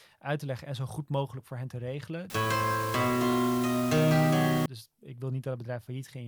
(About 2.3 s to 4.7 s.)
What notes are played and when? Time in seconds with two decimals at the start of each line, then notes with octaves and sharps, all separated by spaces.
2.34 A2
2.50 C5
2.94 B2
3.21 F4
3.64 D#5
3.91 D#3
4.11 G4
4.32 F#3